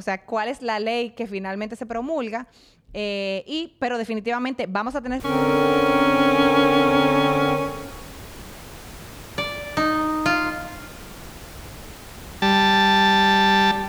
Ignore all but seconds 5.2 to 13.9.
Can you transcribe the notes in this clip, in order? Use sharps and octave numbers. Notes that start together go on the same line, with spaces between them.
D3 C4 C#4 A#4
D5
D#4
F4
G3 A5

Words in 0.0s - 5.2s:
sea, cuál es la ley que finalmente se promulga. Eh, y, pero definitivamente vamos a tener